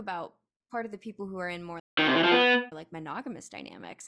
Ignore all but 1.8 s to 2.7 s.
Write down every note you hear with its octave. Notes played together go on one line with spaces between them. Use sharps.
D#3
C3
E3
F3
B3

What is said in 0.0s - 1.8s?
about part of the people who are in more